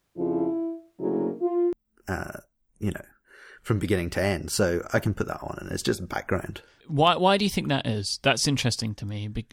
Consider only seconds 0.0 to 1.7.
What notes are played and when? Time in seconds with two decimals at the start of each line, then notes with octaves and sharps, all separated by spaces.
0.17 F2 C#3 F3 E4
0.99 D2 C#3 F#3 A#3 E4
1.41 F4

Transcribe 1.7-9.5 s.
uh, you know, from beginning to end. So I can put that on and it's just background. Why why do you think that is? That's interesting to me.